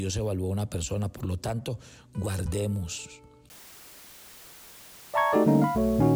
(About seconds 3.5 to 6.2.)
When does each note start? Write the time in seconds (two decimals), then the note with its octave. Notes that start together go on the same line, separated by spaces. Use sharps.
5.14 D5 E5 A5 A#5 C#6 G#6
5.33 A3 D#4 F#4 G4 A4 D5
5.46 D3 G3 A3 A#3 C#4 D#4
5.62 F5 B5
5.75 B1 A3 F#4 C#5
5.98 A#2 D#3 C#4 D#4 F#4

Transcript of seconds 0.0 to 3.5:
Dios evalúa a una persona, por lo tanto, guardemos